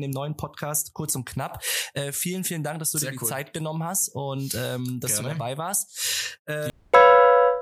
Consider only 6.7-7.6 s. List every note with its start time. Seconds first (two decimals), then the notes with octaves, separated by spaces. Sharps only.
6.94 B4 C#5 F5 B5 E6 G#6